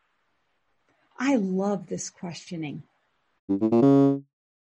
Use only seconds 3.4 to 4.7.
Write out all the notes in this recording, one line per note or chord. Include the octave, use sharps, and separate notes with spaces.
G2
A2
A#2
C#3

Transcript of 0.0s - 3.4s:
I love this questioning.